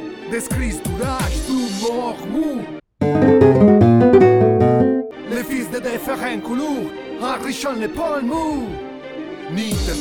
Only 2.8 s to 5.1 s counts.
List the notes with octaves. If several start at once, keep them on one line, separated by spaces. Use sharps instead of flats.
D3 D4
D#4
C4
A4
C3 G#4
C5
G#3
F#4
A#2 F4
B3
G4
A2 F#4
A3
B2
C4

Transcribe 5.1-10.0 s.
Les fils de différents couleurs, enrichant les pôles Ninter